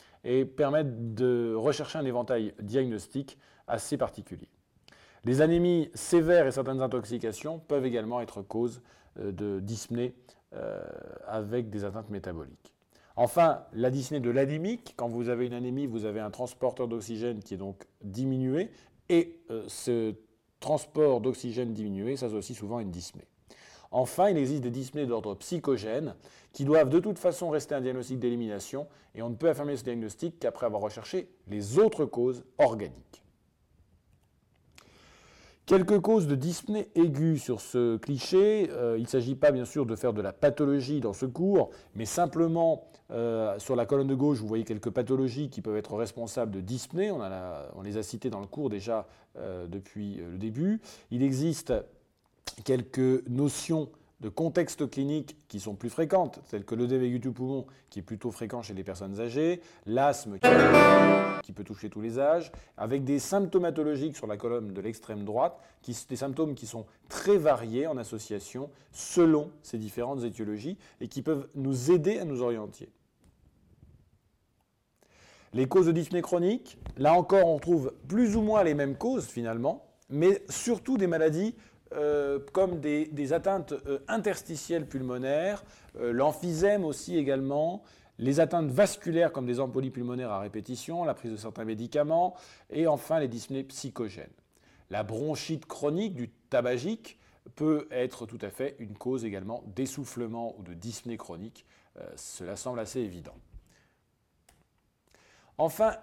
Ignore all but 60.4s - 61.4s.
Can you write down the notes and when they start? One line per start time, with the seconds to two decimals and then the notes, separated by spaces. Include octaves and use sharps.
60.42 E2 C3 D#3 F#3 B3
60.59 C#4
60.73 E3 G3 D4